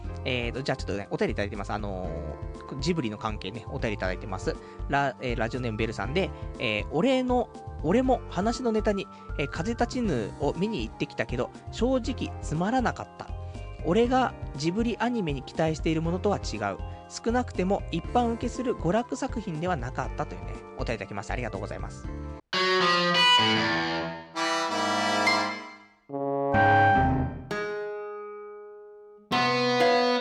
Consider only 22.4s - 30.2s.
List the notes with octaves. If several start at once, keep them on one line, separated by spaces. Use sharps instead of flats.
F#3
F3
B4
A2
E2
E3 G3 E4
G#2 G3 A#3 E4
C6
C#3
G#2 G5
E1 D#2 C3
G#3
C3 B3
B4 C#5 F5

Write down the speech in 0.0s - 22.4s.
えーと、じゃあちょっとね、お便りいただいてます。あのー、ジブリの関係ね、お便りいただいてます。ラ、えー、ラジオネームベルさんで、えー、お礼の、俺も話のネタに、えー、風立ちぬを見に行ってきたけど、正直つまらなかった。俺がジブリアニメに期待しているものとは違う。少なくても一般受けする娯楽作品ではなかったというね、お便りいただきましてありがとうございます。